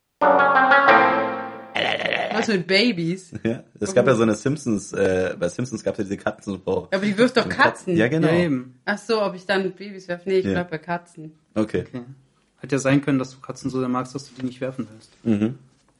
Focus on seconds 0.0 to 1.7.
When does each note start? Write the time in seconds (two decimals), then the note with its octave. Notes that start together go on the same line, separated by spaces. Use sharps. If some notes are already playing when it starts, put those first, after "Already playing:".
0.21 F#2 C#3 F#3 D4
0.39 C#4
0.55 C4
0.71 C#4
0.88 A2 F3 A#3 C4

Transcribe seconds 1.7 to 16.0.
Was mit Babys? Ja, es gab ja so eine Simpsons, äh, bei Simpsons gab es ja diese Katzenfrau. Aber die wirft doch Katzen. Ja, genau. Ja, eben. Ach so, ob ich dann mit Babys werfe? Nee, ich Ja. bleib bei Katzen. Okay. Okay. Hat ja sein können, dass du Katzen so sehr magst, dass du die nicht werfen willst. Mhm.